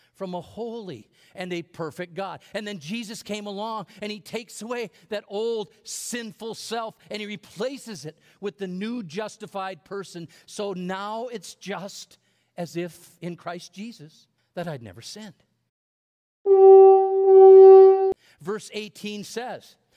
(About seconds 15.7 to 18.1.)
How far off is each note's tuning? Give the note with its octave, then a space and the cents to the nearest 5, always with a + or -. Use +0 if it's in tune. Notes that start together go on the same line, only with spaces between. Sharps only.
G4 -30
G4 -40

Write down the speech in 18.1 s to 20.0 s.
Verse 18 says,